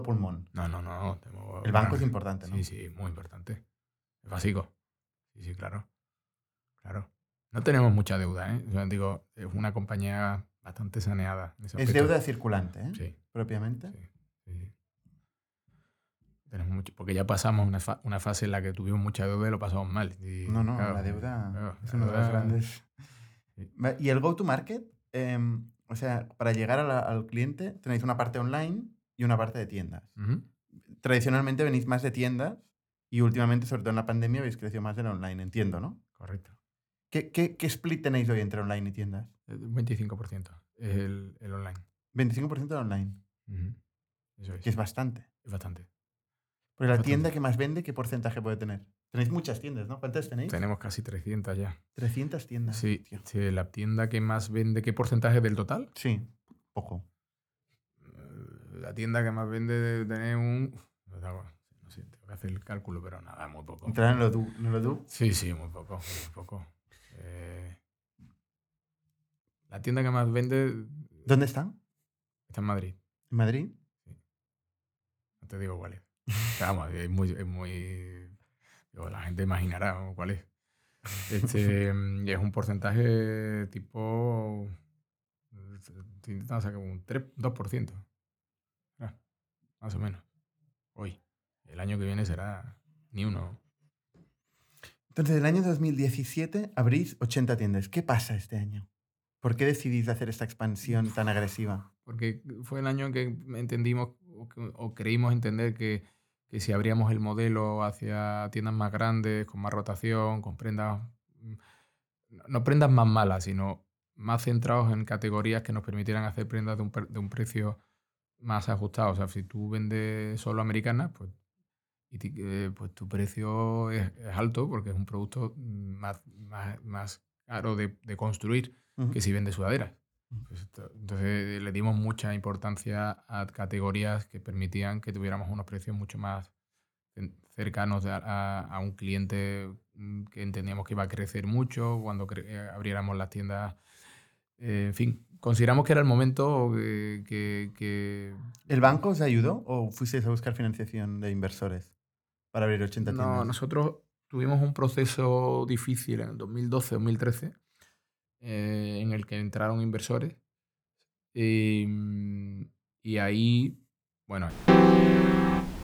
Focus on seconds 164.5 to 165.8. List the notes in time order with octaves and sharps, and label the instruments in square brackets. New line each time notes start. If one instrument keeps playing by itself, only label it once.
[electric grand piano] E3 F#3 C4 G4